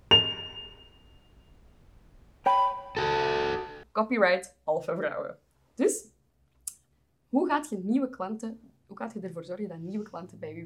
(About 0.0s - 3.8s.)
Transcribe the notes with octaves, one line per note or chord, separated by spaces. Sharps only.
F7
C#5 G5 B5
F#4 A4